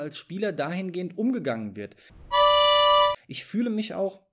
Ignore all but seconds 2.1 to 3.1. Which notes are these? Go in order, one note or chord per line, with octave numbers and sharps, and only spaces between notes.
D5 B5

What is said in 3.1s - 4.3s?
Ich fühle mich auch